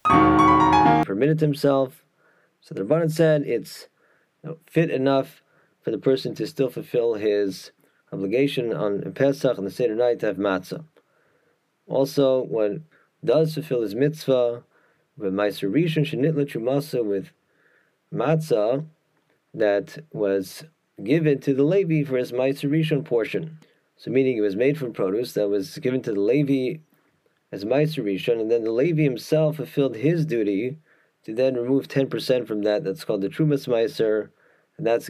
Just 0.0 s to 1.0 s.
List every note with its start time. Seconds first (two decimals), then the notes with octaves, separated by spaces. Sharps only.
0.05 D#6
0.10 E1 D#2 D#3 C#6
0.39 C#6
0.48 B5
0.60 A#5
0.73 G#5
0.85 D#3 A#3